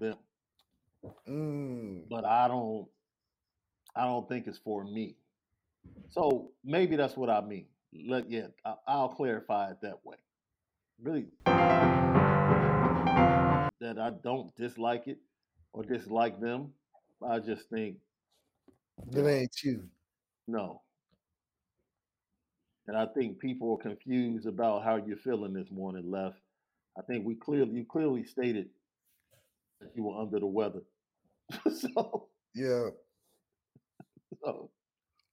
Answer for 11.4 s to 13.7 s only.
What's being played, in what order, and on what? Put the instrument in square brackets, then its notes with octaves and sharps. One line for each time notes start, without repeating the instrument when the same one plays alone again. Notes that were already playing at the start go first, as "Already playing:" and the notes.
[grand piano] A1 G2 F3 C4 G5
F5
E5
G1 F2 C3 G5
G1 G2 D3 G3
E1 D2 D3 G3
F1 E2 C3
G5
G1 F2 C3 F5
D3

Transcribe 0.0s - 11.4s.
them." Mm, but I don't I don't think it's for me. So maybe that's what I mean. Let yeah, I, I'll clarify it that way. Really,